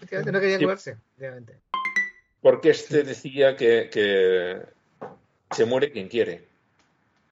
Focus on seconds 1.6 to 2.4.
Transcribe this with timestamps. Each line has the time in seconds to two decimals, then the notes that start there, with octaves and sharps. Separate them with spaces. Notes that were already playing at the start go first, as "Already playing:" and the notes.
1.74 C6
1.85 C7
1.96 B6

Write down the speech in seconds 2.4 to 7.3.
Porque este decía que, que se muere quien quiere.